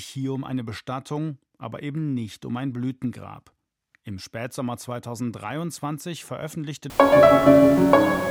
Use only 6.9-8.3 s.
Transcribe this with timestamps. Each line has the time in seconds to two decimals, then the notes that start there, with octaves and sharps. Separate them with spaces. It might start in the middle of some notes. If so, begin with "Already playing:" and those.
6.99 C#4 C#5
7.12 C#3 D5
7.23 E5
7.31 C#4
7.46 C#3 D5
7.62 C#3
7.77 F#3
7.93 G#2 C#5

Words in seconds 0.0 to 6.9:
hier um eine Bestattung, aber eben nicht um ein Blütengrab. Im Spätsommer 2023 veröffentlichte